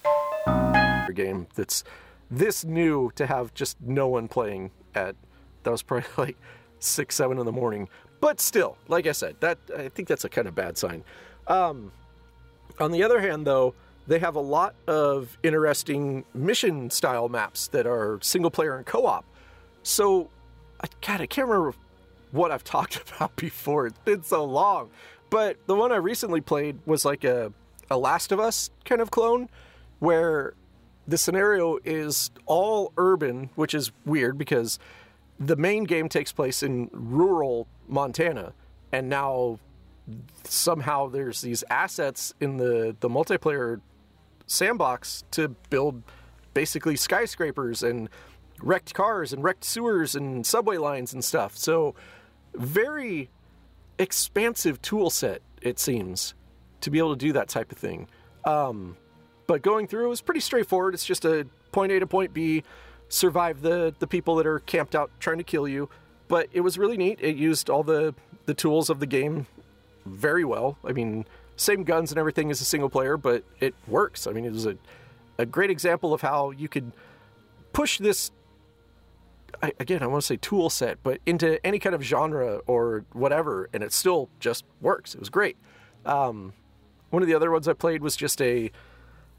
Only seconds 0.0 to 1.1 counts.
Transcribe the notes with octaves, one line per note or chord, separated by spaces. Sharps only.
D5 A5 C6
D#5
B1 C4 D#5 D#6
G#5 D#6 F#6 C7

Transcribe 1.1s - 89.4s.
a game that's this new to have just no one playing at that was probably like six, seven in the morning. But still, like I said, that I think that's a kind of bad sign. Um, on the other hand, though, they have a lot of interesting mission style maps that are single player and co op. So, God, I can't remember what I've talked about before. It's been so long. But the one I recently played was like a, a Last of Us kind of clone where the scenario is all urban, which is weird because the main game takes place in rural Montana. And now somehow there's these assets in the, the multiplayer sandbox to build basically skyscrapers and wrecked cars and wrecked sewers and subway lines and stuff. So, very expansive tool set, it seems, to be able to do that type of thing. Um, but going through is pretty straightforward. It's just a point A to point B, survive the, the people that are camped out trying to kill you. But it was really neat. It used all the, the tools of the game very well. I mean, same guns and everything as a single player, but it works. I mean, it was a, a great example of how you could push this. I, again, I want to say tool set, but into any kind of genre or whatever, and it still just works. It was great. Um, one of the other ones I played was just a